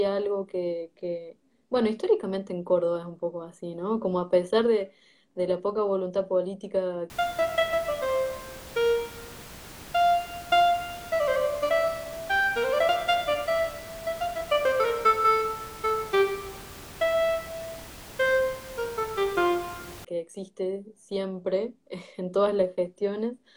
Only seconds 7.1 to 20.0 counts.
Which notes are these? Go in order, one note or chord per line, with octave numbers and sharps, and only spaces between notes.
F5
E5
E5
E5
D5
C5
A#4
F5
F5
E5
D5
C5
D5
D5
E5
G5
A#4
C5
D5
E5
F5
F5
D5
E5
E5
F5
E5
D5
C5
A4
A#4
A4
A4
A4
G4
E5
C5
A#4
A4
G4
F4